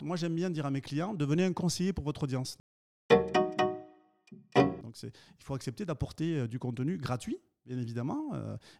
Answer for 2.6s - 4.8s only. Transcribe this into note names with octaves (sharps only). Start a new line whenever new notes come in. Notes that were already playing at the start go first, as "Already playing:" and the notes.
D#2 D#3 F#3 A4 C#5
D#4 F#4
D#4 F#4
D#2 C#3 F#3 C#4 E4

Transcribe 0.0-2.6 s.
Moi, j'aime bien dire à mes clients, devenez un conseiller pour votre audience.